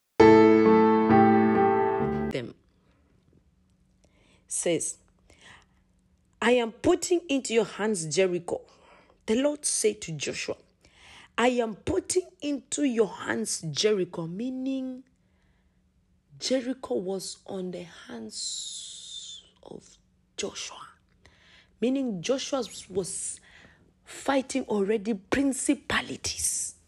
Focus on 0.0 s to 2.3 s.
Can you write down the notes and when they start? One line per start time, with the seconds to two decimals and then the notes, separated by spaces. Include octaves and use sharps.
0.20 A2 E4 A4
0.65 A3
1.09 A2 G4
1.54 A3 G4
1.99 D2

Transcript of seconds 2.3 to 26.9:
them. Says, I am putting into your hands Jericho. The Lord said to Joshua, I am putting into your hands Jericho, meaning Jericho was on the hands of Joshua. Meaning Joshua was fighting already principalities